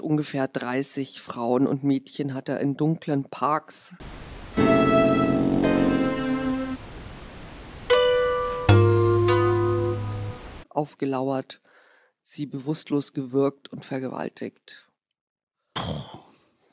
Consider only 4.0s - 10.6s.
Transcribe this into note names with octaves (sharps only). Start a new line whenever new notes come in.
F#1 C3 A3 E5
D3 C4 C5 D#5
B4 D5
G#2 A#3 F4
B3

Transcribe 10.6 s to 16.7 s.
aufgelauert, sie bewusstlos gewürgt und vergewaltigt.